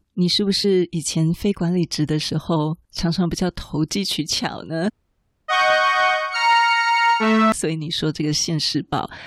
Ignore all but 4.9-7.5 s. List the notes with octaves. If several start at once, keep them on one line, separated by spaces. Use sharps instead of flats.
D#5 F#5 C#6 G6
A#5 F6 C#7
A3 E5